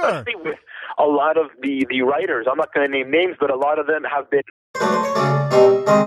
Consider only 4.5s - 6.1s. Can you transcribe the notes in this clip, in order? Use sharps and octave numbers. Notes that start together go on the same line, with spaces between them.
C5
F#3 A3 D4 B4
C5
C#5
C#3 F#3 A3 D5
B2 G3 C4 D#4 E5
D#3 G#3 C4 D#5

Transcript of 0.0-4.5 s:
especially with a lot of the the writers. I'm not going to name names, but a lot of them have been.